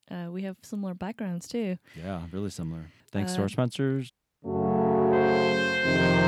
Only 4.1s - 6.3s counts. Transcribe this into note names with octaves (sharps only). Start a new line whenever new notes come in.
F#2 C#3 F#3 A3
C5
F2 C3 D#3